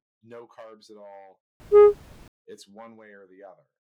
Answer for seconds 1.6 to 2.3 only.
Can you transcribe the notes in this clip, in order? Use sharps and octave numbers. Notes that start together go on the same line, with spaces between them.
G#4